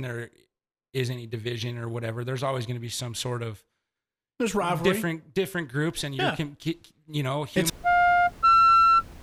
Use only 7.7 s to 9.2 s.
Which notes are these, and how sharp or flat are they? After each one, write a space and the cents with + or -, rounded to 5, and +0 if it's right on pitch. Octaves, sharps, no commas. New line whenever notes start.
F5 +20
E6 +40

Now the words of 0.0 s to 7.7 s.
there is any division or whatever. There's always going to be some sort of There's rivalry. different different groups, and you Yeah. can you know human